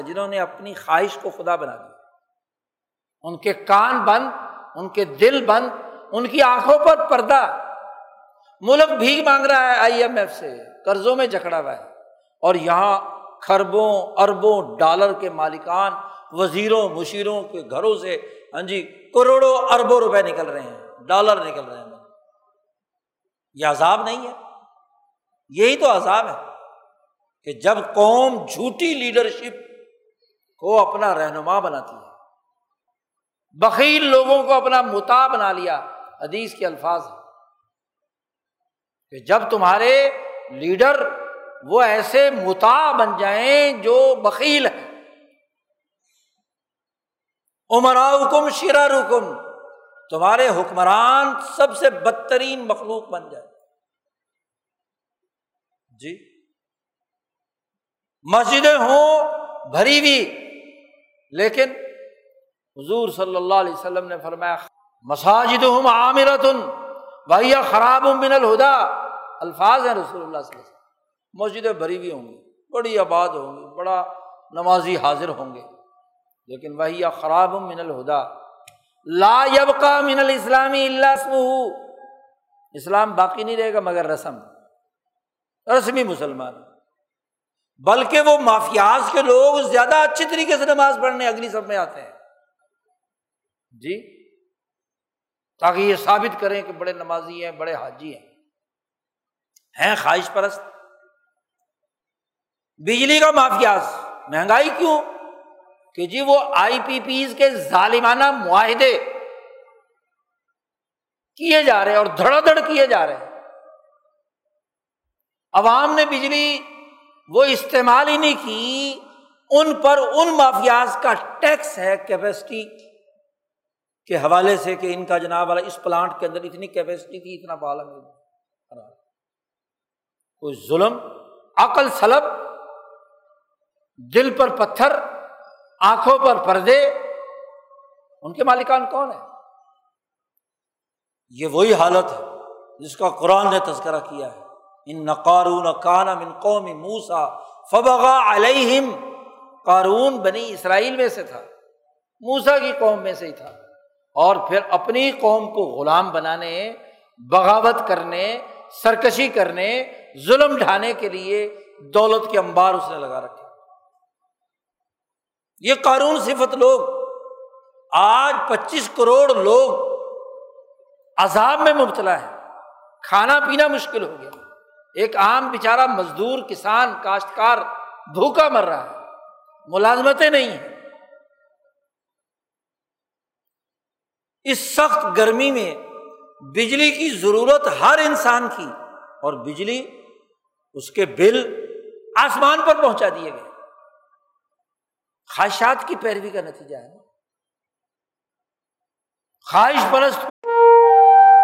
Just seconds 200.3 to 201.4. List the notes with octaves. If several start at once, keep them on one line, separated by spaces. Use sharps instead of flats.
A#4
G5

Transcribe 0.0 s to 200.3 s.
جنہوں نے اپنی خواہش کو خدا بنا دیا۔ ان کے کان بند، ان کے دل بند، ان کی آنکھوں پر پردہ۔ ملک بھی مانگ رہا ہے آئی ایم ایف سے۔ قرضوں میں جکڑا ہوا ہے۔ اور یہاں خربوں اربوں ڈالر کے مالکان، وزیروں، مشیروں کے گھروں سے ہاں جی کروڑوں، اربوں روپے نکل رہے ہیں، ڈالر نکل رہے ہیں۔ یہ عذاب نہیں ہے۔ یہی تو عذاب ہے کہ جب قوم جھوٹی لیڈرشپ کو اپنا رہنما بناتی ہے۔ بخیل لوگوں کو اپنا متا بنا لیا، حدیث کے الفاظ کہ جب تمہارے لیڈر وہ ایسے متا بن جائیں جو بکیل ہے عمرا حکم شیرا رکم تمہارے حکمران سب سے بدترین مخلوق بن جائے جی۔ مسجدیں ہوں، بھری ہوئی لیکن حضور صلی اللہ علیہ وسلم نے فرمایا مساجد ہوں عامرتن بھیا خراب من الہدا الفاظ ہیں رسول اللہ صلی اللہ علیہ وسلم۔ مسجدیں بھری ہوئی ہوں گی، بڑی آباد ہوں گی، بڑا نمازی حاضر ہوں گے۔ لیکن وہی خراب من الہدا۔ لا یبقا من الاسلامی اللہ اسلام باقی نہیں رہے گا مگر رسم۔ رسمی مسلمان۔ بلکہ وہ مافیاز کے لوگ زیادہ اچھی طریقے سے نماز پڑھنے اگلی سب میں آتے ہیں۔ جی تاکہ یہ ثابت کریں کہ بڑے نمازی ہیں، بڑے حاجی ہیں۔ ہیں خواہش پرست؟ بجلی کا مافیاز مہنگائی کیوں؟ کہ جی وہ آئی پی پیز کے ظالمانہ معاہدے کیے جا رہے اور دھڑا دھڑ کیے جا رہے ہیں۔ عوام نے بجلی وہ استعمال ہی نہیں کی، ان پر ان مافیاز کا ٹیکس ہے، کیپیسٹی کے حوالے سے کہ ان کا جناب والا اس پلانٹ کے اندر اتنی کیپیسٹی تھی، اتنا بالا کوئی ظلم، عقل سلب، دل پر پتھر، آنکھوں پر پردے، ان کے مالکان کون ہے یہ وہی حالت ہے جس کا قرآن نے تذکرہ کیا ہے۔ ان نقارون کانا من قوم موسا فبغا علیہم، قارون بنی اسرائیل میں سے تھا موسا کی قوم میں سے ہی تھا۔ اور پھر اپنی قوم کو غلام بنانے، بغاوت کرنے، سرکشی کرنے ظلم ڈھانے کے لیے دولت کے انبار اس نے لگا رکھے۔ یہ قانون صفت لوگ، آج پچیس کروڑ لوگ عذاب میں مبتلا ہے کھانا پینا مشکل ہو گیا۔ ایک عام بےچارا مزدور، کسان، کاشتکار بھوکا مر رہا ہے۔ ملازمتیں نہیں ہیں۔ اس سخت گرمی میں بجلی کی ضرورت ہر انسان کی اور بجلی اس کے بل آسمان پر پہنچا دیے گئے۔ خواہشات کی پیروی کا نتیجہ ہے۔ خواہش پرست